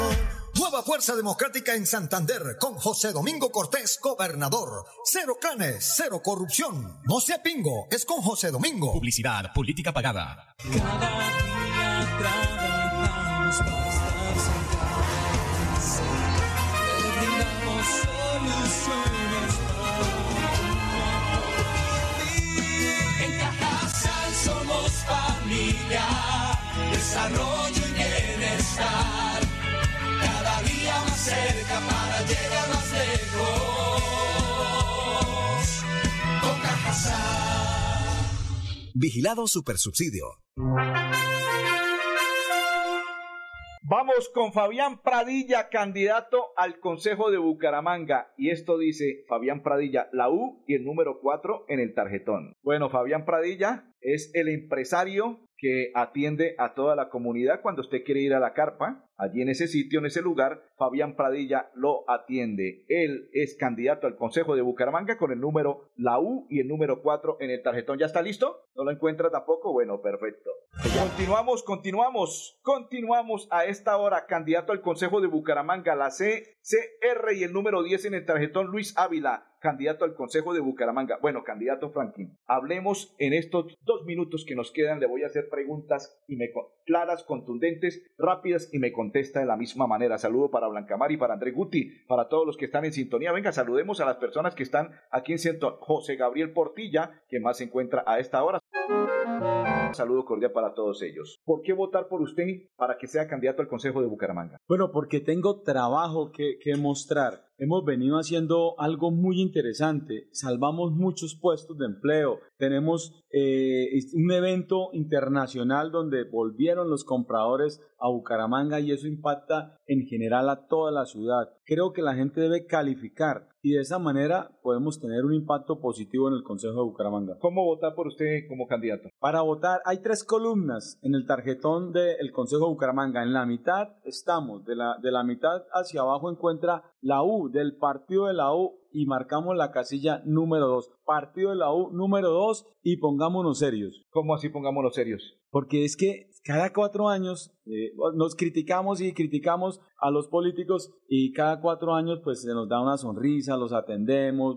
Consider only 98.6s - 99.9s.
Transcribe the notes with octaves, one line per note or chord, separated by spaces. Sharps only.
F#4 G4 C#5 G#5
G#3 B3 C#4 G#4
A#4 C5
A#3
A#2 F#3
D#2 D3 E3 A3 C5 G5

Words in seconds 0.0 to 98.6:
Nueva Fuerza Democrática en Santander con José Domingo Cortés, gobernador. Cero canes, cero corrupción. No sea pingo, es con José Domingo. Publicidad, política pagada. Cada día trabajamos para estar brindamos soluciones para En Cajasal somos familia, desarrollo y bienestar. Cerca para llegar más lejos. Vigilado Supersubsidio. Vamos con Fabián Pradilla, candidato al Consejo de Bucaramanga. Y esto dice Fabián Pradilla, la U y el número 4 en el tarjetón. Bueno, Fabián Pradilla es el empresario que atiende a toda la comunidad cuando usted quiere ir a la carpa. Allí en ese sitio, en ese lugar, Fabián Pradilla lo atiende. Él es candidato al Consejo de Bucaramanga con el número la U y el número 4 en el tarjetón. ¿Ya está listo? ¿No lo encuentra tampoco? Bueno, perfecto. Continuamos, continuamos, continuamos a esta hora. Candidato al Consejo de Bucaramanga, la CCR y el número 10 en el tarjetón, Luis Ávila, candidato al Consejo de Bucaramanga. Bueno, candidato Franklin, hablemos en estos dos minutos que nos quedan. Le voy a hacer preguntas y me, claras, contundentes, rápidas y me contesta de la misma manera. Saludo para Blancamar y para André Guti, para todos los que están en sintonía. Venga, saludemos a las personas que están aquí en Centro. José Gabriel Portilla, que más se encuentra a esta hora.